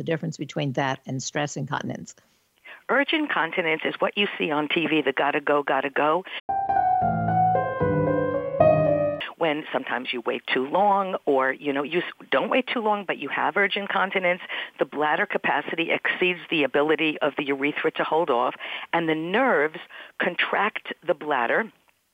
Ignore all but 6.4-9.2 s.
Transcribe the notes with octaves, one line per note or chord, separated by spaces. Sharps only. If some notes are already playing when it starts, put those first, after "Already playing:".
G5
G5
F#5
A2 E3 F5
F#5
C5
G2 D#3 B4
C5
C#5
G2 D#3 D#5
D5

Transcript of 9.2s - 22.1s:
when sometimes you wait too long or, you know, you don't wait too long, but you have urge incontinence. The bladder capacity exceeds the ability of the urethra to hold off, and the nerves contract the bladder